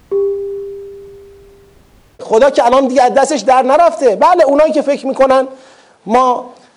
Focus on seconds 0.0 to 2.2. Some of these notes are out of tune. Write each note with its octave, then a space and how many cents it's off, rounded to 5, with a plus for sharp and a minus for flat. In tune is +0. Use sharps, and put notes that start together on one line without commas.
G4 +25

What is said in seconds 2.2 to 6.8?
خدا که الان دیگه دستش در نرفته. بله اونایی که فکر می‌کنن ما